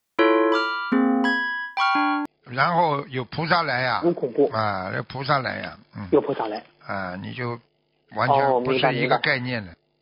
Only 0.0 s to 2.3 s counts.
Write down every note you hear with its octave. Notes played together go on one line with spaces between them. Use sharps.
E4 F4 A4 C#5
B5 D6 F6
A#3 C4 G#4
B5 G#6
G5 B5 C#6 F6
D4